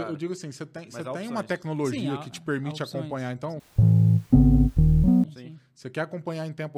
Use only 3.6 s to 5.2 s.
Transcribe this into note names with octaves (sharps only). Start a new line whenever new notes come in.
A2 E3
G#1 C#3 B3 C4
D#1 D#3
F#3 A#3 B3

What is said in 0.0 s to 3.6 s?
eu- cara. eu digo assim, você tem, Mas você tem uma tecnologia Sim, há- que te permite acompanhar. Então,